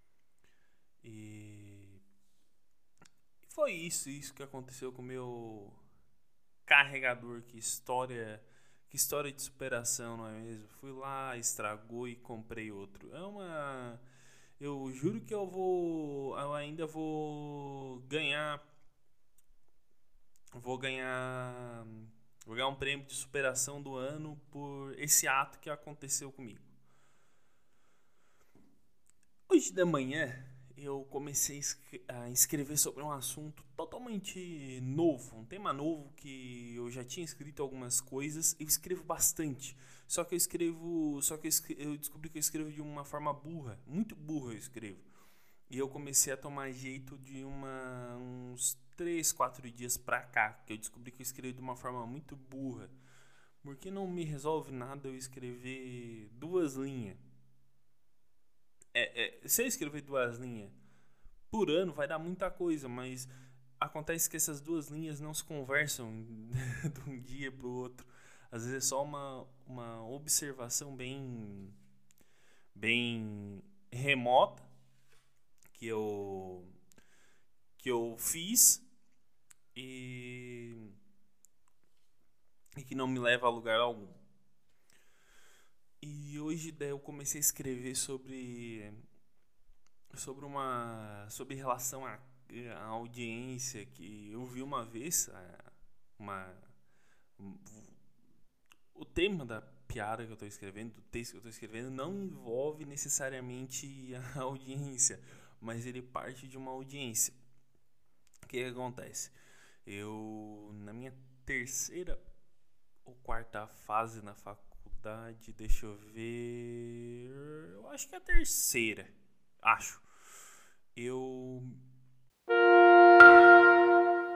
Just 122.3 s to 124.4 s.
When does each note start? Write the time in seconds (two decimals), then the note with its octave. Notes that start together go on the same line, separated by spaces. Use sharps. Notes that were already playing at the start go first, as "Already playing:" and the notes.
122.50 F4 A#4
123.20 F6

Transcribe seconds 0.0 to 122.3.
E foi isso, isso que aconteceu com o meu carregador, que história, que história de superação, não é mesmo? Fui lá, estragou e comprei outro. É uma eu juro que eu vou eu ainda vou ganhar vou ganhar vou ganhar um prêmio de superação do ano por esse ato que aconteceu comigo. Hoje de manhã eu comecei a escrever sobre um assunto totalmente novo, um tema novo que eu já tinha escrito algumas coisas, eu escrevo bastante. Só que eu escrevo, só que eu descobri que eu escrevo de uma forma burra, muito burra eu escrevo. E eu comecei a tomar jeito de uma uns 3, 4 dias pra cá, que eu descobri que eu escrevo de uma forma muito burra. Porque não me resolve nada eu escrever duas linhas é, é, se eu escrever duas linhas por ano, vai dar muita coisa, mas acontece que essas duas linhas não se conversam de um dia para o outro. Às vezes é só uma, uma observação bem, bem remota que eu, que eu fiz e, e que não me leva a lugar algum. E hoje daí eu comecei a escrever sobre sobre uma sobre relação à, à audiência que eu vi uma vez uma o tema da piada que eu estou escrevendo, do texto que eu estou escrevendo, não envolve necessariamente a audiência, mas ele parte de uma audiência. O que, que acontece? Eu, na minha terceira ou quarta fase na faculdade, faculdade, deixa eu ver. Eu acho que é a terceira. Acho. Eu.